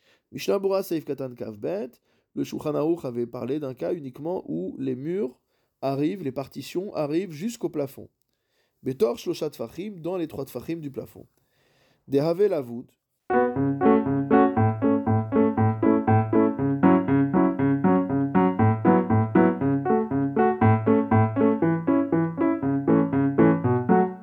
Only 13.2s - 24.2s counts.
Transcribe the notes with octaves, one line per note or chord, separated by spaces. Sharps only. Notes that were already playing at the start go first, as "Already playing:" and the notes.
B3 F#4
C#3
A3 C#4 F#4
C#3
A3 C#4 F#4
A2
A3 C#4
A2
A3 C#4
A2
A3 C#4 E4
A2
A3 C#4 E4
C#3
F#3 C#4 E4
C#3
F#3 C#4 E4
C#3
F#3 C#4
C#3
F#3 C#4
A2
F#3 B3 E4
A2
F#3 B3 E4
C#3
A3 F#4
C#3
A3 F#4
A2
A3 C#4
A2
A3 C#4
E3
C#4 E4
E3
C#4 E4
C#3
E3 A3 C#4
C#3
E3 A3 C#4
B2
F#3 A3 F#4